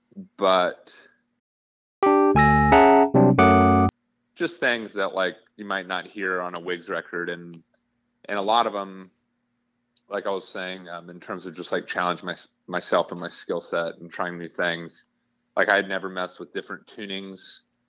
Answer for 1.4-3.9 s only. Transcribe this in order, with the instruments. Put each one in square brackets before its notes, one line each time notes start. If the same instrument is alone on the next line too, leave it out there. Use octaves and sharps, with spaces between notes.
[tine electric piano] D4 G4
D2 G#5 E6 A#6
C#4 G#4 E5 F#5 A5 A#5
C3 F#3 G3 C4 D4
F#2 F#3 A3 F#5 D6 D#6